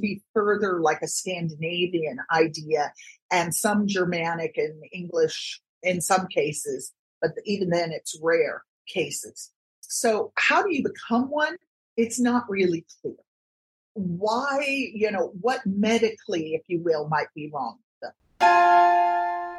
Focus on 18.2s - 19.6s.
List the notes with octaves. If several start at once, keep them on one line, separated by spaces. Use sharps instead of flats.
F4 F5 G#5 A5